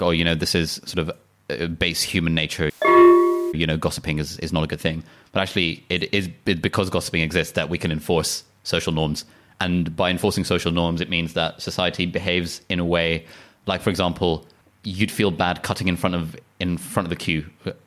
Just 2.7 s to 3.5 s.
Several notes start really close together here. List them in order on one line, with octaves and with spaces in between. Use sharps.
D#5 G4 F4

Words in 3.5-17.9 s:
You know, gossiping is, is not a good thing. But actually, it is it, because gossiping exists that we can enforce social norms. And by enforcing social norms, it means that society behaves in a way, like for example, you'd feel bad cutting in front of in front of the queue.